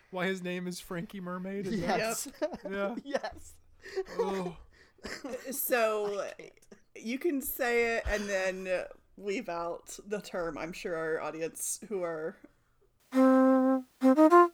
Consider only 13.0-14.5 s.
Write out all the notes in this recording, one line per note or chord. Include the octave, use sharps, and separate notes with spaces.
C4
C4
D#4
F4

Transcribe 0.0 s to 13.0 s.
why his name is Frankie Mermaid? Is that- yes Yeah. yes. Oh. So you can say it and then leave out the term. I'm sure our audience who are